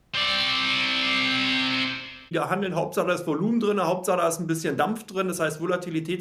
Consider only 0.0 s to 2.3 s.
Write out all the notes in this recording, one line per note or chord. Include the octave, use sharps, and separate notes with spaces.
C4 D5